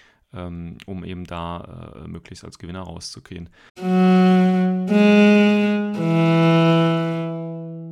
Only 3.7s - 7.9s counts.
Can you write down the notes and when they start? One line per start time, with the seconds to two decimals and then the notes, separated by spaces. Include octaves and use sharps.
3.82 F#3
4.91 G#3
5.99 E3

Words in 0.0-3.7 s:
ähm, um eben da äh, möglichst als Gewinner rauszugehen.